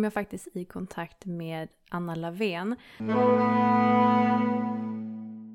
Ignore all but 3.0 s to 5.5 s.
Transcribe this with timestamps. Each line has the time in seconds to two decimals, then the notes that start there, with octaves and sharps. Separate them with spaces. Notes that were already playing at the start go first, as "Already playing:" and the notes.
Already playing: A2
3.09 A3
3.13 B3
3.37 B3